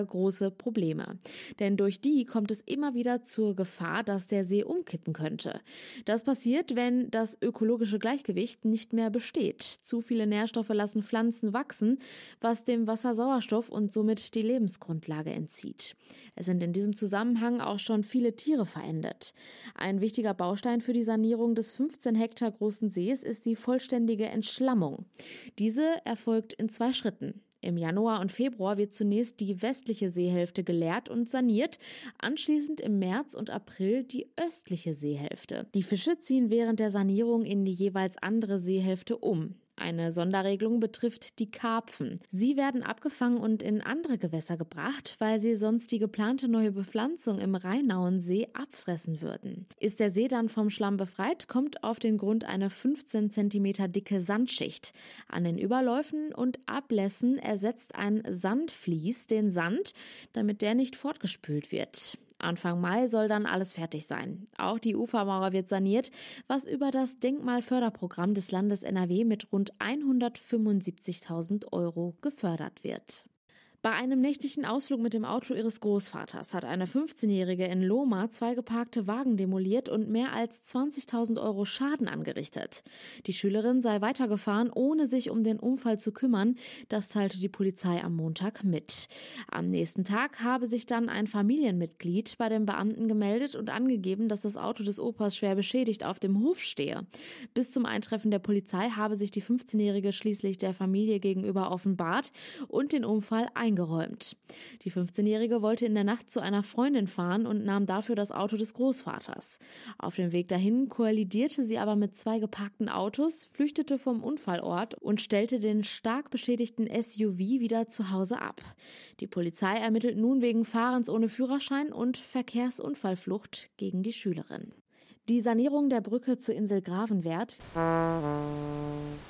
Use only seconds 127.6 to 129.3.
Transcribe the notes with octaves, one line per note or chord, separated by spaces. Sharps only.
E3
D3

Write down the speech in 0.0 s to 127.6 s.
große Probleme. Denn durch die kommt es immer wieder zur Gefahr, dass der See umkippen könnte. Das passiert, wenn das ökologische Gleichgewicht nicht mehr besteht. Zu viele Nährstoffe lassen Pflanzen wachsen, was dem Wasser Sauerstoff und somit die Lebensgrundlage entzieht. Es sind in diesem Zusammenhang Zusammenhang auch schon viele Tiere verendet. Ein wichtiger Baustein für die Sanierung des 15 Hektar großen Sees ist die vollständige Entschlammung. Diese erfolgt in zwei Schritten. Im Januar und Februar wird zunächst die westliche Seehälfte geleert und saniert, anschließend im März und April die östliche Seehälfte. Die Fische ziehen während der Sanierung in die jeweils andere Seehälfte um. Eine Sonderregelung betrifft die Karpfen. Sie werden abgefangen und in andere Gewässer gebracht, weil sie sonst die geplante neue Bepflanzung im Rheinauensee abfressen würden. Ist der See dann vom Schlamm befreit, kommt auf den Grund eine 15 cm dicke Sandschicht. An den Überläufen und Ablässen ersetzt ein Sandflies den Sand, damit der nicht fortgespült wird. Anfang Mai soll dann alles fertig sein. Auch die Ufermauer wird saniert, was über das Denkmalförderprogramm des Landes NRW mit rund 175.000 Euro gefördert wird. Bei einem nächtlichen Ausflug mit dem Auto ihres Großvaters hat eine 15-Jährige in Loma zwei geparkte Wagen demoliert und mehr als 20.000 Euro Schaden angerichtet. Die Schülerin sei weitergefahren, ohne sich um den Unfall zu kümmern. Das teilte die Polizei am Montag mit. Am nächsten Tag habe sich dann ein Familienmitglied bei den Beamten gemeldet und angegeben, dass das Auto des Opas schwer beschädigt auf dem Hof stehe. Bis zum Eintreffen der Polizei habe sich die 15-Jährige schließlich der Familie gegenüber offenbart und den Unfall eingeräumt. Die 15-Jährige wollte in der Nacht zu einer Freundin fahren und nahm dafür das Auto des Großvaters. Auf dem Weg dahin koalidierte sie aber mit zwei geparkten Autos, flüchtete vom Unfallort und stellte den stark beschädigten SUV wieder zu Hause ab. Die Polizei ermittelt nun wegen Fahrens ohne Führerschein und Verkehrsunfallflucht gegen die Schülerin. Die Sanierung der Brücke zur Insel Gravenwert